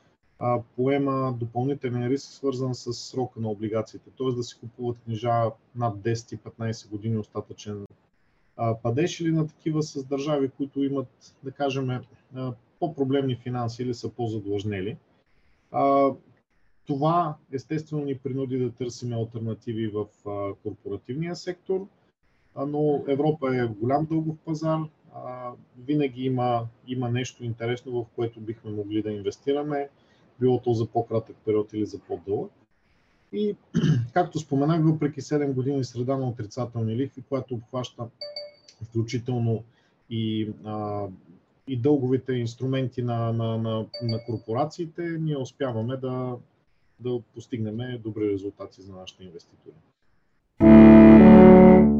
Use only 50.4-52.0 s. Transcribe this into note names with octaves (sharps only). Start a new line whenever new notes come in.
D2 E4
F#3